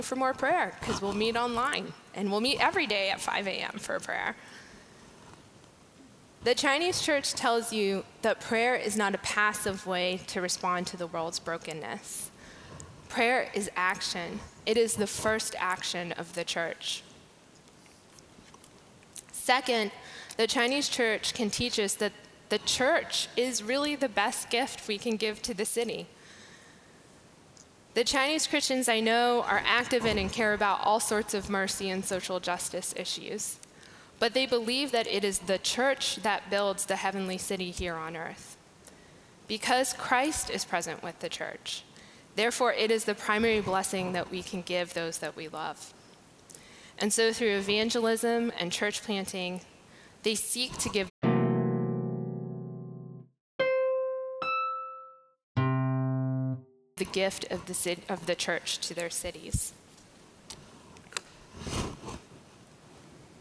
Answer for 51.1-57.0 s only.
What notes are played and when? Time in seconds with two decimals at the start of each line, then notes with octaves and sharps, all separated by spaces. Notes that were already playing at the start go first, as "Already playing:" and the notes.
51.23 C3 E3 F#3 A3 A#3
53.59 C5
54.42 E6
55.57 C3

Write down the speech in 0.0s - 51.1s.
for more prayer because we'll meet online and we'll meet every day at 5 a.m. for prayer. The Chinese church tells you that prayer is not a passive way to respond to the world's brokenness. Prayer is action, it is the first action of the church. Second, the Chinese church can teach us that the church is really the best gift we can give to the city. The Chinese Christians I know are active in and care about all sorts of mercy and social justice issues, but they believe that it is the church that builds the heavenly city here on earth. Because Christ is present with the church, therefore, it is the primary blessing that we can give those that we love. And so, through evangelism and church planting, they seek to give